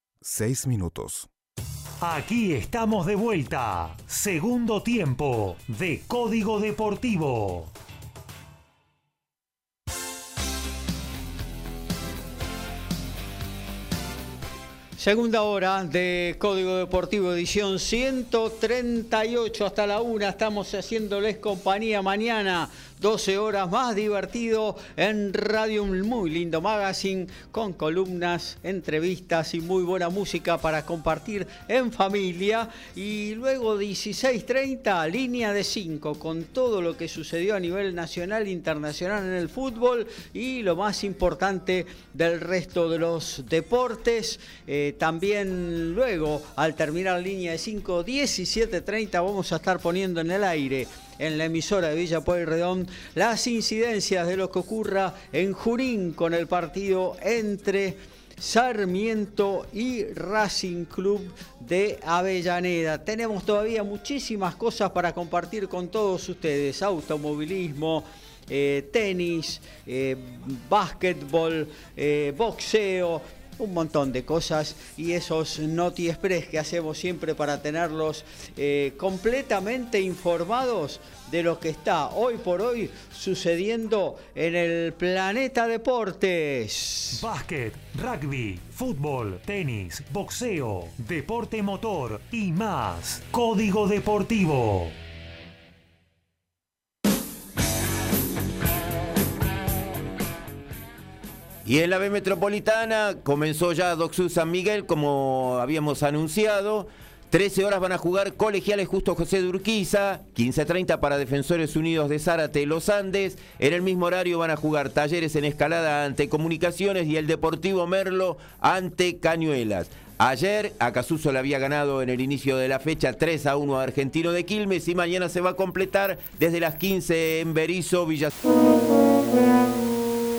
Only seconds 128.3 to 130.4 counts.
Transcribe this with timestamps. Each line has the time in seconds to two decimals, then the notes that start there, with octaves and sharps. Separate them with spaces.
128.43 A#2 A#3 B3 D#4
128.87 A#3 C#4
129.31 B3
129.76 A#3